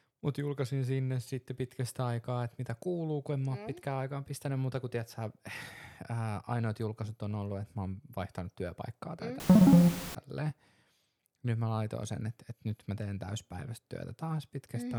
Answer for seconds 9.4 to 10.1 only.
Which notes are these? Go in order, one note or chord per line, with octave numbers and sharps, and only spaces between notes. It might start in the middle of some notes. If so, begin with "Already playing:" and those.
F#3
A3
F#3
C#4
F3